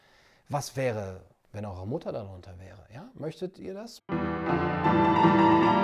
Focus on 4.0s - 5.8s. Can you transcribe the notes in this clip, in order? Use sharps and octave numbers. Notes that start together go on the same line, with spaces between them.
E2 E3 G3
F2 D3 F3
A2 E3 G3 A5
A5
A#5
A2 E3 G3 A5
A#5
A5
A#2 G3 A#5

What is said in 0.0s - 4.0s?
Was wäre, wenn eure Mutter darunter wäre? Ja? Möchtet ihr das?